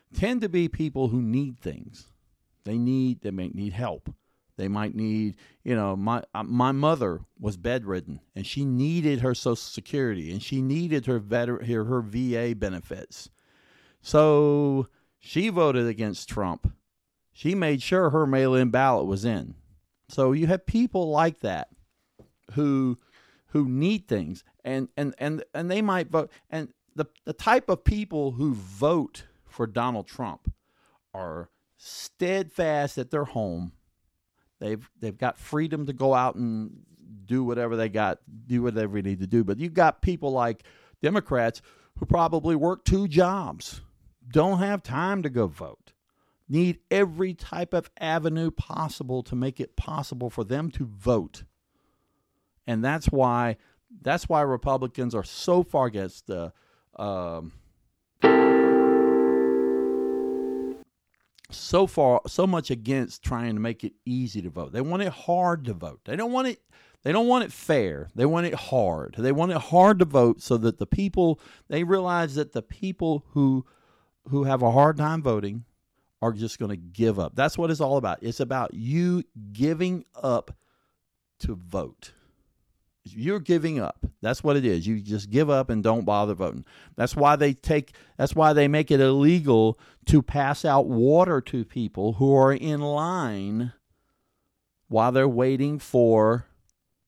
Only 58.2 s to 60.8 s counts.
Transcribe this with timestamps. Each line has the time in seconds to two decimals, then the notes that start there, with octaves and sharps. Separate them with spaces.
58.24 C4 E4 G4 A4 A#4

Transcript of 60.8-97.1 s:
so far so much against trying to make it easy to vote. They want it hard to vote. They don't want it they don't want it fair. They want it hard. They want it hard to vote so that the people they realize that the people who who have a hard time voting are just going to give up. That's what it's all about. It's about you giving up to vote. You're giving up. That's what it is. You just give up and don't bother voting. That's why they take that's why they make it illegal to pass out water to people who are in line while they're waiting for